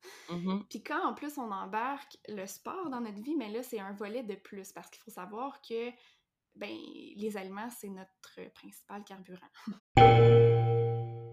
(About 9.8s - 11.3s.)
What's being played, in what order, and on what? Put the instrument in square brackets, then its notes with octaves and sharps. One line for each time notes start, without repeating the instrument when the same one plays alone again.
[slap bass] A#2 [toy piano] A#4 G5